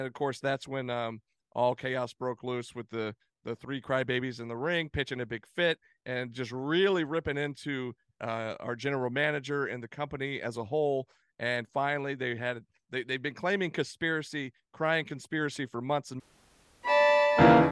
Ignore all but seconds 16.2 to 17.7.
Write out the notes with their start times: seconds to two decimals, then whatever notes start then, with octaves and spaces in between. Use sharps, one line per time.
16.86 D5 A5 B5
17.39 D#2 C#3 E3 A#3